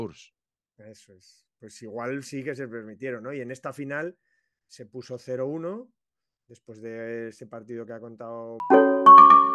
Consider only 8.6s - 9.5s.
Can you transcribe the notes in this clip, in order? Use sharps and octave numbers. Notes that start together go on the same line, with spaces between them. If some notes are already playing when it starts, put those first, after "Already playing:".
Already playing: B5
C#4 F#4 A4 C#5
C#6
D6
D6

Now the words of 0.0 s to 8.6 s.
URSS. Eso es. Pues igual sí que se permitieron, ¿no? Y en esta final se puso 0-1, después de ese partido que ha contado